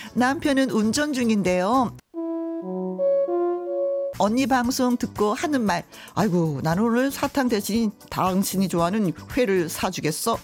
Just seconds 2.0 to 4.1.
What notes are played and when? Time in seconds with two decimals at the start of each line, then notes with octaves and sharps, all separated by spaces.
2.15 E4
2.63 F#3
2.99 C#5
3.28 F4
3.67 C#5